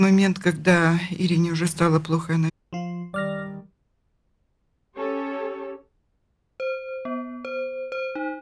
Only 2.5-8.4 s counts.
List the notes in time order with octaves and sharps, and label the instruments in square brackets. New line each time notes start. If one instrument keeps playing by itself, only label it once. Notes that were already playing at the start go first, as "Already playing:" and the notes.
[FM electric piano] F3 F4
[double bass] D#3 G3 [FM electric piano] D5 F6 A#6
[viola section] C#4 G4 A4 C#5
[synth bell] C5
B3
C5
C5
D#4